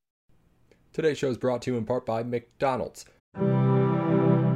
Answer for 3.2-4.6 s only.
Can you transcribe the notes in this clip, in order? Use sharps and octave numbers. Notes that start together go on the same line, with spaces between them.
C3 E3 G3